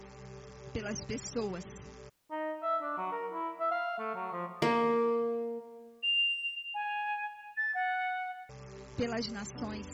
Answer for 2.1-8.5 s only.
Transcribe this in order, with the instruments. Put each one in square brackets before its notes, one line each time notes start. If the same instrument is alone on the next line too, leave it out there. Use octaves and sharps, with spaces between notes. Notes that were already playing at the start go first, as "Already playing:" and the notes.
[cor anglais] D#4
E5
D4
F#3
A#4
E4
E5
F5
A3
F#3
F3
[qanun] A#3
[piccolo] F7
G#5
A6
F#5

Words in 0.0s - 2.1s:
pelas pessoas,